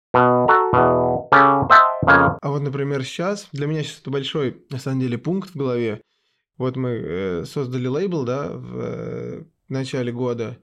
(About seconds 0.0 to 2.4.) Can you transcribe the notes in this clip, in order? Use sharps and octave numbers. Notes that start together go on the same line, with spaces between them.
B2
F#4 A4 A#5
E2 B2
C#3 C#4 G4 A4
C5 D#5 E5 F#5 G5 A5
F2 C#3 G#3 A#3 G#5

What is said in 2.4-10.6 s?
А вот, например, сейчас, для меня сейчас это большой, на самом деле, пункт в голове. Вот мы э, создали лейбл, да, в э, начале года.